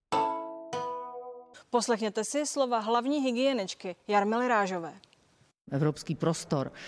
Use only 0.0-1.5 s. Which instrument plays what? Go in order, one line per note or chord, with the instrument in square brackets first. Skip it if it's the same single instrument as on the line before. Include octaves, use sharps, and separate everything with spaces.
[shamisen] C#4 A4 [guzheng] E4
[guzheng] B3